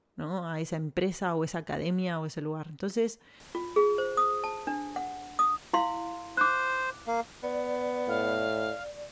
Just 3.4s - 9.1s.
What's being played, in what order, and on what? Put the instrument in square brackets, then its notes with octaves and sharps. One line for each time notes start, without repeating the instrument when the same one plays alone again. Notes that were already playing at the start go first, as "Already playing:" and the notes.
[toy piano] F4
G#4
C5
D#6
A5
D4
F#5
D#6
E4 F5 C6
[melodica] C5 [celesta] D6 F#6
[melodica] A#3
[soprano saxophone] B3 [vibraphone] D5
[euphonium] A2 [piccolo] F5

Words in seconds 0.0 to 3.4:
¿no? a esa empresa o esa academia o ese lugar. Entonces,